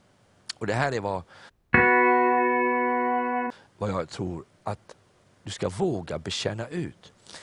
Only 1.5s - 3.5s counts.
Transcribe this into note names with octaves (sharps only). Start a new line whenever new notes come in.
B3 F#4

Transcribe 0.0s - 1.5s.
Och Det här är vad,